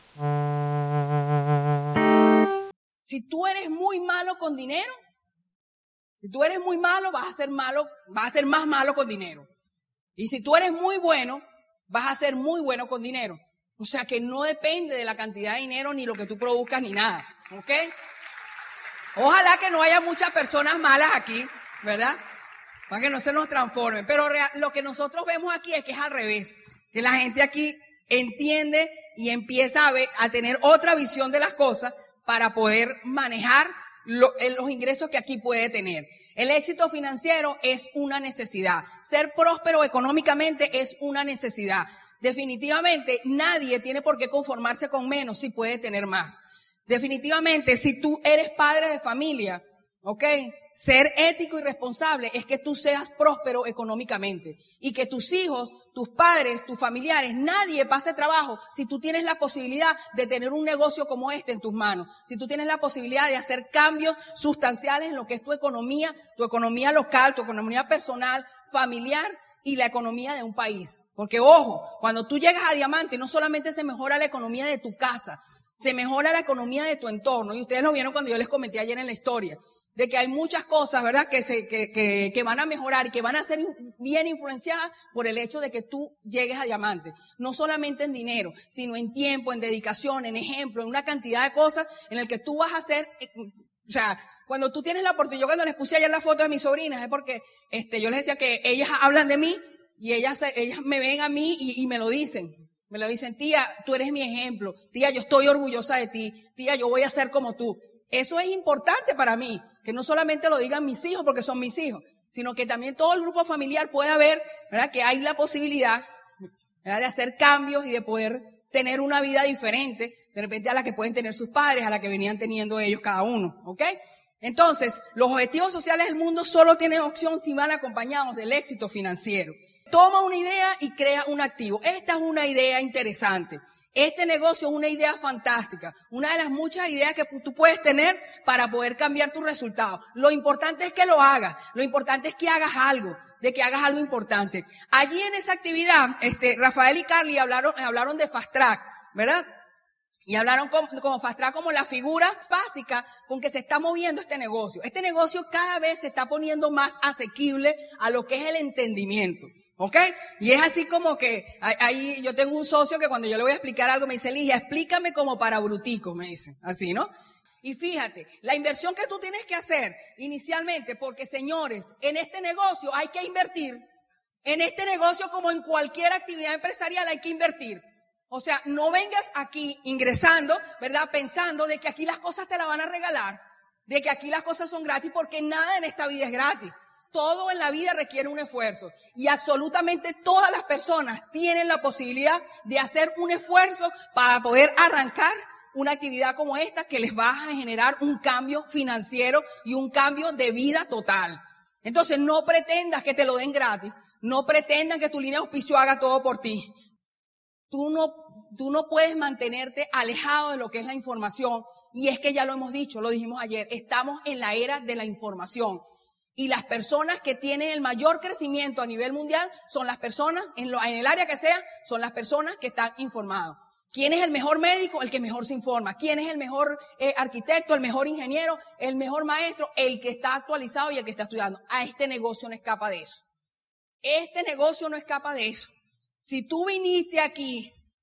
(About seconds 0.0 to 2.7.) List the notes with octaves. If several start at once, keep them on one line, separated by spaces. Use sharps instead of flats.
D3
A3 D#4 G4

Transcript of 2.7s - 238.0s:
Si tú eres muy malo con dinero, si tú eres muy malo, vas a ser malo, vas a ser más malo con dinero. Y si tú eres muy bueno, vas a ser muy bueno con dinero. O sea que no depende de la cantidad de dinero ni lo que tú produzcas ni nada. ¿Ok? Ojalá que no haya muchas personas malas aquí, ¿verdad? Para que no se nos transformen. Pero lo que nosotros vemos aquí es que es al revés. Que la gente aquí entiende y empieza a, ver, a tener otra visión de las cosas para poder manejar eh, los ingresos que aquí puede tener. El éxito financiero es una necesidad. Ser próspero económicamente es una necesidad. Definitivamente nadie tiene por qué conformarse con menos si puede tener más. Definitivamente, si tú eres padre de familia, ¿ok? Ser ético y responsable es que tú seas próspero económicamente y que tus hijos, tus padres, tus familiares, nadie pase trabajo si tú tienes la posibilidad de tener un negocio como este en tus manos, si tú tienes la posibilidad de hacer cambios sustanciales en lo que es tu economía, tu economía local, tu economía personal, familiar y la economía de un país. Porque ojo, cuando tú llegas a diamante no solamente se mejora la economía de tu casa, se mejora la economía de tu entorno. Y ustedes lo vieron cuando yo les comenté ayer en la historia de que hay muchas cosas, ¿verdad?, que, se, que, que, que, van a mejorar y que van a ser bien influenciadas por el hecho de que tú llegues a diamante. No solamente en dinero, sino en tiempo, en dedicación, en ejemplo, en una cantidad de cosas en el que tú vas a hacer, eh, o sea, cuando tú tienes la oportunidad, yo cuando les puse ayer la foto de mis sobrinas, es porque, este, yo les decía que ellas hablan de mí y ellas, ellas me ven a mí y, y me lo dicen. Me lo dicen, tía, tú eres mi ejemplo. Tía, yo estoy orgullosa de ti. Tía, yo voy a ser como tú. Eso es importante para mí, que no solamente lo digan mis hijos porque son mis hijos, sino que también todo el grupo familiar pueda ver, ¿verdad? Que hay la posibilidad. De hacer cambios y de poder tener una vida diferente, de repente a la que pueden tener sus padres, a la que venían teniendo ellos cada uno, ¿ok? Entonces, los objetivos sociales del mundo solo tienen opción si van acompañados del éxito financiero. Toma una idea y crea un activo. Esta es una idea interesante. Este negocio es una idea fantástica, una de las muchas ideas que tú puedes tener para poder cambiar tus resultados. Lo importante es que lo hagas, lo importante es que hagas algo, de que hagas algo importante. Allí en esa actividad, este, Rafael y Carly hablaron, hablaron de Fast Track, ¿verdad? Y hablaron como, como Fast Track como la figura básica con que se está moviendo este negocio. Este negocio cada vez se está poniendo más asequible a lo que es el entendimiento. ¿Ok? Y es así como que, ahí yo tengo un socio que cuando yo le voy a explicar algo me dice, Ligia, explícame como para brutico, me dice. Así, ¿no? Y fíjate, la inversión que tú tienes que hacer inicialmente, porque señores, en este negocio hay que invertir. En este negocio, como en cualquier actividad empresarial, hay que invertir. O sea, no vengas aquí ingresando, ¿verdad? Pensando de que aquí las cosas te las van a regalar, de que aquí las cosas son gratis, porque nada en esta vida es gratis. Todo en la vida requiere un esfuerzo y absolutamente todas las personas tienen la posibilidad de hacer un esfuerzo para poder arrancar una actividad como esta que les va a generar un cambio financiero y un cambio de vida total. Entonces no pretendas que te lo den gratis, no pretendan que tu línea de auspicio haga todo por ti. Tú no, tú no puedes mantenerte alejado de lo que es la información y es que ya lo hemos dicho, lo dijimos ayer, estamos en la era de la información. Y las personas que tienen el mayor crecimiento a nivel mundial son las personas, en, lo, en el área que sea, son las personas que están informadas. ¿Quién es el mejor médico? El que mejor se informa. ¿Quién es el mejor eh, arquitecto, el mejor ingeniero, el mejor maestro? El que está actualizado y el que está estudiando. A este negocio no escapa de eso. Este negocio no escapa de eso. Si tú viniste aquí,